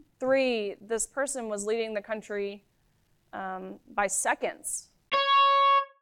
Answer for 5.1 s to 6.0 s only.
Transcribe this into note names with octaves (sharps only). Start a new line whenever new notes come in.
C#5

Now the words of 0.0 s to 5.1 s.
three, this person was leading the country um, by seconds,